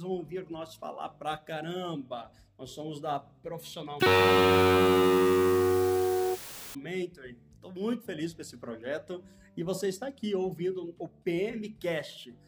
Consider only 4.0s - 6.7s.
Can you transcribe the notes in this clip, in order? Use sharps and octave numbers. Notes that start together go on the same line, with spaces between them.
F#4 A#4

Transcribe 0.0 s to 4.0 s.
vão ouvir nós falar pra caramba. Nós somos da Profissional